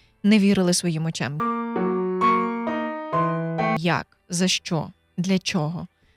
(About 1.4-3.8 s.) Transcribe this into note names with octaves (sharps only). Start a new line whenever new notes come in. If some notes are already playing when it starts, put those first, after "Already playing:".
Already playing: A#3 D6
F#3
A#3 C#6
D#4
E3 C6
A3 G5